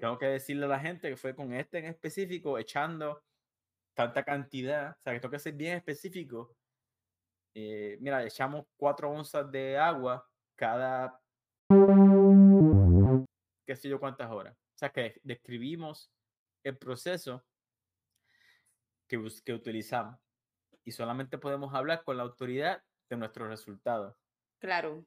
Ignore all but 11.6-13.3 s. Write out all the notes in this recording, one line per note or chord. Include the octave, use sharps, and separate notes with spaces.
G3
G3
D#3
G2
F2
G2
C3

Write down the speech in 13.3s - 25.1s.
qué sé yo, cuántas horas. O sea, que describimos el proceso que, que utilizamos. Y solamente podemos hablar con la autoridad de nuestros resultados. Claro.